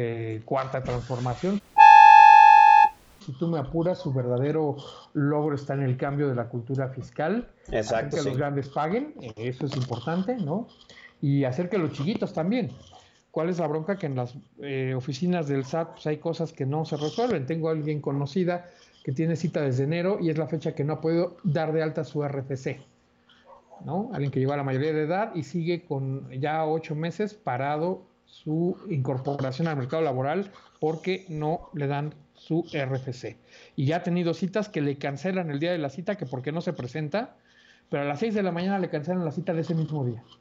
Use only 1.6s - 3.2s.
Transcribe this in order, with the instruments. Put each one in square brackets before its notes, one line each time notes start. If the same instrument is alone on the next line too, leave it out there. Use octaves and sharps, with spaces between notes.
[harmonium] G#5 A5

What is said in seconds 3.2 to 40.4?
Si tú me apuras, su verdadero logro está en el cambio de la cultura fiscal. Exacto. que los grandes paguen, eso es importante, ¿no? y hacer que los chiquitos también. ¿Cuál es la bronca? Que en las eh, oficinas del SAT pues, hay cosas que no se resuelven. Tengo a alguien conocida que tiene cita desde enero y es la fecha que no ha podido dar de alta su RFC. ¿no? Alguien que llegó a la mayoría de edad y sigue con ya ocho meses parado su incorporación al mercado laboral porque no le dan su RFC. Y ya ha tenido citas que le cancelan el día de la cita que porque no se presenta pero a las 6 de la mañana le cancelan la cita de ese mismo día,